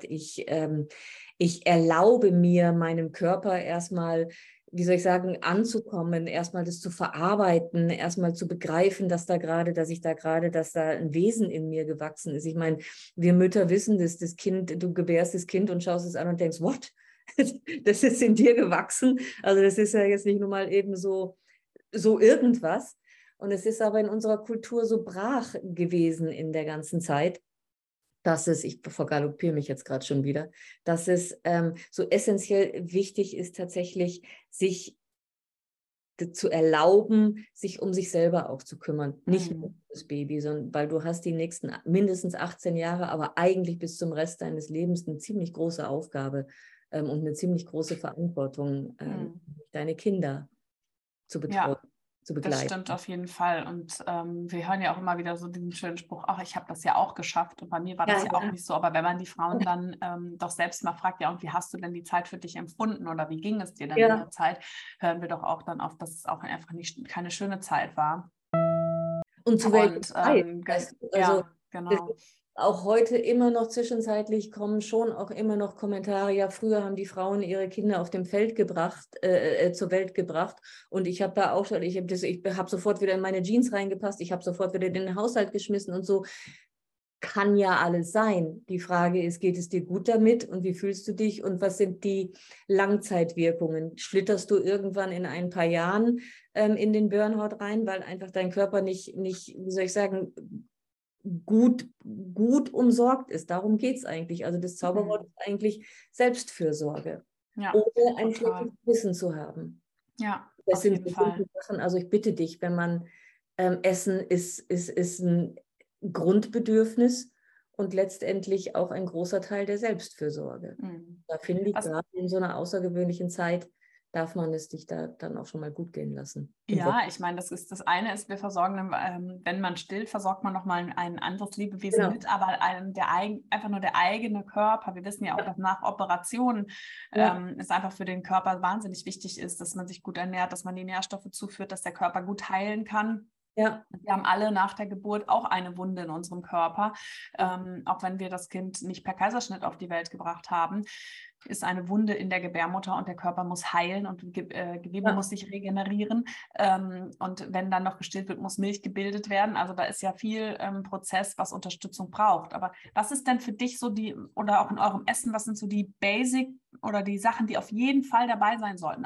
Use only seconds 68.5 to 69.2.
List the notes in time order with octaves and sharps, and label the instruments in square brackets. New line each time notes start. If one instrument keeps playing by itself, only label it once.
[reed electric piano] E3 E5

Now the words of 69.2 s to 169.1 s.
Und zu welcher Zeit? Ähm, also, ja, genau auch heute immer noch zwischenzeitlich kommen schon auch immer noch Kommentare. Ja, früher haben die Frauen ihre Kinder auf dem Feld gebracht, äh, äh, zur Welt gebracht. Und ich habe da auch schon, ich habe hab sofort wieder in meine Jeans reingepasst, ich habe sofort wieder in den Haushalt geschmissen und so. Kann ja alles sein. Die Frage ist, geht es dir gut damit und wie fühlst du dich und was sind die Langzeitwirkungen? Schlitterst du irgendwann in ein paar Jahren ähm, in den Burnout rein, weil einfach dein Körper nicht, nicht, wie soll ich sagen, gut, gut umsorgt ist. Darum geht es eigentlich. Also das Zauberwort mhm. ist eigentlich Selbstfürsorge. Ja, ohne ein schlechtes Wissen zu haben. Ja, das sind bestimmte Sachen. Also ich bitte dich, wenn man ähm, Essen ist, ist, ist ein Grundbedürfnis und letztendlich auch ein großer Teil der Selbstfürsorge. Mhm. Da finde ich also, gerade in so einer außergewöhnlichen Zeit darf man es dich da dann auch schon mal gut gehen lassen. Ja, ich meine, das ist das eine ist, wir versorgen, ähm, wenn man stillt, versorgt man nochmal ein anderes Lebewesen genau. mit, aber ein, der einfach nur der eigene Körper. Wir wissen ja auch, ja. dass nach Operationen ja. ähm, es einfach für den Körper wahnsinnig wichtig ist, dass man sich gut ernährt, dass man die Nährstoffe zuführt, dass der Körper gut heilen kann. Ja. Wir haben alle nach der Geburt auch eine Wunde in unserem Körper, ähm, auch wenn wir das Kind nicht per Kaiserschnitt auf die Welt gebracht haben ist eine Wunde in der Gebärmutter und der Körper muss heilen und Ge äh, Gewebe ja. muss sich regenerieren. Ähm, und wenn dann noch gestillt wird, muss Milch gebildet werden. Also da ist ja viel ähm, Prozess, was Unterstützung braucht. Aber was ist denn für dich so die, oder auch in eurem Essen, was sind so die Basic oder die Sachen, die auf jeden Fall dabei sein sollten?